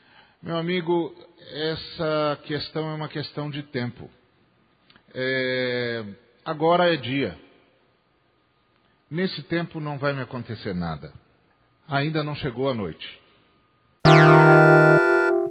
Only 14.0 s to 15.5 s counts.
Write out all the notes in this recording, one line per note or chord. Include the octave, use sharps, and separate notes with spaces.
D#3 F4 G4 A#4 B4 E5 A5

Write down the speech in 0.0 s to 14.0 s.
Meu amigo, essa questão é uma questão de tempo. É, agora é dia. Nesse tempo não vai me acontecer nada. ainda não chegou a noite.